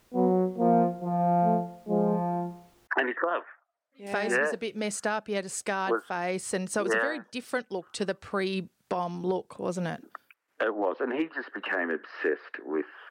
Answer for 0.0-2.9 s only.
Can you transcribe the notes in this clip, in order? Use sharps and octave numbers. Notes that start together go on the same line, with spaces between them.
F#3 B3
F3 A#3
F3
A3
F3 G#3